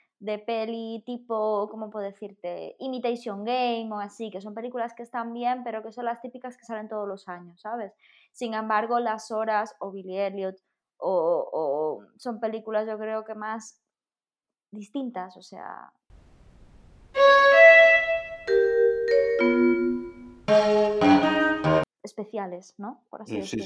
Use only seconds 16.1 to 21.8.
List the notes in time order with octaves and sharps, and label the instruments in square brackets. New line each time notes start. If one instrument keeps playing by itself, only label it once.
[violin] C#5
E5
[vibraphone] G4 A#4
A#4 C#5
B3 F4
[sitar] G#3
F#2
D#4
D#2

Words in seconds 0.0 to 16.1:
de peli tipo, ¿cómo puedo decirte? Imitation Game o así, que son películas que están bien, pero que son las típicas que salen todos los años, ¿sabes? Sin embargo, Las Horas o Billy Elliot o, son películas yo creo que más distintas, o sea,